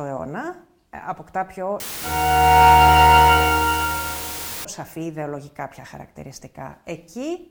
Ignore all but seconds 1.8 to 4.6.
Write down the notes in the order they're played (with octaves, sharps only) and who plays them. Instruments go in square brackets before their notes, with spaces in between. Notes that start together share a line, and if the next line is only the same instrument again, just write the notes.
[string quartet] D#2 A#4 F#5 F6